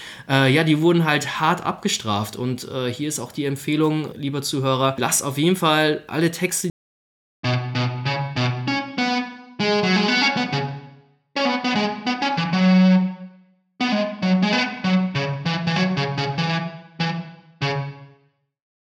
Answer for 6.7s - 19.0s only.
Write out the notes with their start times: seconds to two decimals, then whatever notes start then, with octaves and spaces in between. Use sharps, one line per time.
7.44 B2
7.75 B2
8.05 C#3
8.36 B2
8.68 C#4
8.98 B3
9.60 G#3
9.83 F#3
9.96 G#3
10.08 B3
10.22 C#4
10.37 B3
10.53 C#3
11.36 C#4
11.45 B3
11.64 B3
11.75 G#3
12.07 B3
12.22 C#4
12.37 E3
12.53 F#3
13.81 B3
13.92 G#3
14.22 F#3
14.43 G#3
14.53 B3
14.84 F#3
15.15 C#3
15.46 E3
15.67 E3
15.76 F#3
15.97 C#3
16.18 C#3
16.38 E3
17.00 E3
17.62 C#3